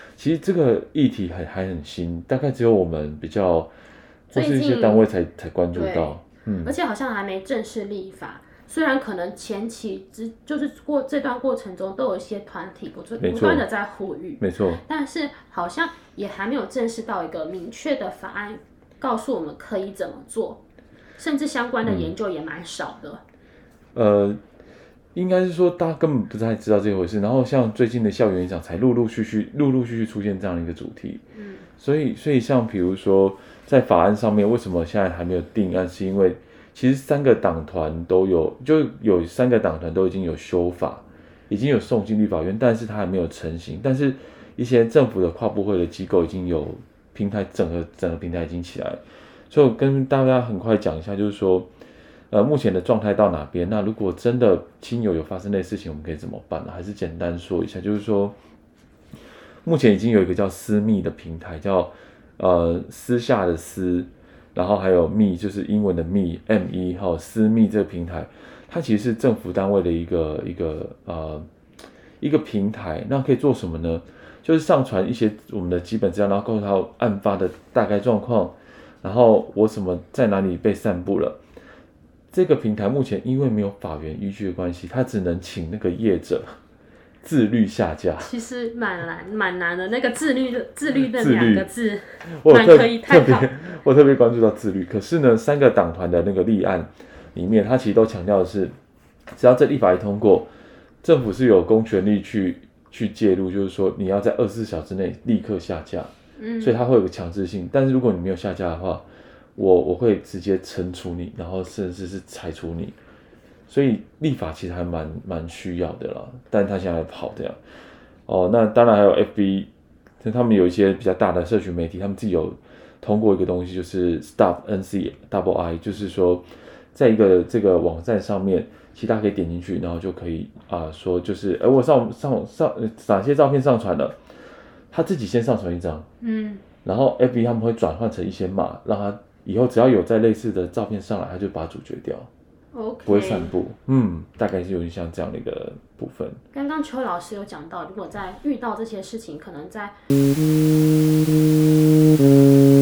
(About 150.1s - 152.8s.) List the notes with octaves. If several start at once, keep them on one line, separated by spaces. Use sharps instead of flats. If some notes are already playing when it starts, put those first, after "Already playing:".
Already playing: C#3
D#3
D#3
C#3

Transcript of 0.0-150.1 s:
其实这个议题还还很新，大概只有我们比较或是一些单位才才关注到，嗯，而且好像还没正式立法。虽然可能前期之就是过这段过程中都有一些团体不不断的在呼吁，没错，但是好像也还没有正式到一个明确的法案。告诉我们可以怎么做，甚至相关的研究也蛮少的。呃，应该是说大家根本不太知道这回事。然后像最近的校园演讲才陆陆续续、陆陆续续出现这样的一个主题。嗯，所以所以像比如说在法案上面，为什么现在还没有定案？是因为其实三个党团都有，就有三个党团都已经有修法，已经有送进立法院，但是它还没有成型。但是一些政府的跨部会的机构已经有。平台整个整个平台已经起来，所以我跟大家很快讲一下，就是说，呃，目前的状态到哪边？那如果真的亲友有发生类事情，我们可以怎么办呢？还是简单说一下，就是说，目前已经有一个叫私密的平台，叫呃私下的私，然后还有密，就是英文的密 M E，还有私密这个平台，它其实是政府单位的一个一个呃一个平台，那可以做什么呢？就是上传一些我们的基本资料，然后告诉他案发的大概状况，然后我什么在哪里被散布了。这个平台目前因为没有法源依据的关系，它只能请那个业者自律下架。其实蛮难蛮难的，那个自律自律的两个字，我特可以特别我特别关注到自律。可是呢，三个党团的那个立案里面，它其实都强调的是，只要这立法一通过，政府是有公权力去。去介入，就是说你要在二十四小时内立刻下架，所以它会有个强制性。但是如果你没有下架的话，我我会直接惩处你，然后甚至是裁除你。所以立法其实还蛮蛮需要的啦，但他现在跑这样。哦，那当然还有 FB，他们有一些比较大的社群媒体，他们自己有 通过一个东西，就是 Stop NC Double I，就是说 在一个这个网站上面，其他可以点进去，然后就可以啊、说就是，哎，我上上上哪些照片上传了，他自己先上传一张，嗯，然后 FB 他们会转换成一些码，让他以后只要有在类似的照片上来，他就把它阻绝掉。OK，不会散步，嗯，大概是有点像这样的一个部分。刚刚邱老师有讲到，如果在遇到这些事情，可能在